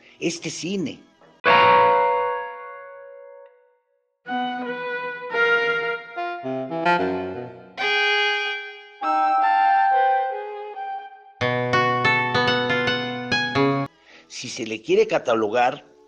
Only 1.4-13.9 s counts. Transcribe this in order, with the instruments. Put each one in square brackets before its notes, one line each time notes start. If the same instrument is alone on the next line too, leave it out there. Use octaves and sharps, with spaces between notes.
[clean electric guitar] B4 C#5 E5 F5 A#5
[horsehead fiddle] B3 F#5
B4
A#4 F5
[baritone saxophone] F4
C3
E3
F3
F#2
B2
[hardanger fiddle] G#4 G5
[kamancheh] D#4 E6 [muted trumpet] G5
[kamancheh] F5 A5
B4 C5
G#4
G5
[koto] B2
F#4
A4
B3
F#5
F4
F#5
G#5
C#3